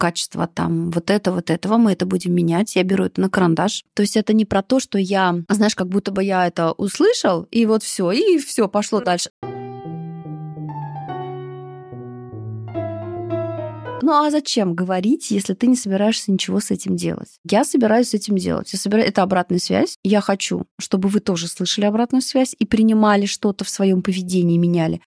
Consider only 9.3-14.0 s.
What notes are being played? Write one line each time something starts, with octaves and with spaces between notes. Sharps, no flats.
B2 G4 G5
E3
D#3
D#3
D3 A5
G#5
G5
C#3 F#4 F#5
B2
A2
F5
G#2 E4 E5
F4 F5
A2
E4 E5
D#4 D#5
B4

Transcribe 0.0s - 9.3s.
качество, там вот это, вот этого, мы это будем менять, я беру это на карандаш. То есть это не про то, что я, знаешь, как будто бы я это услышал, и вот все, и все, пошло дальше.